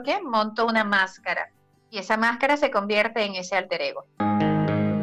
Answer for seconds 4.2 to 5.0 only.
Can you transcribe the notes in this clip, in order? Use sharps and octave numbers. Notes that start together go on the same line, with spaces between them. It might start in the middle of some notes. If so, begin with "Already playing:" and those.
Already playing: G#2 G#4
D#3
G#2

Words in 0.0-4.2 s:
que monto una máscara y esa máscara se convierte en ese alter ego.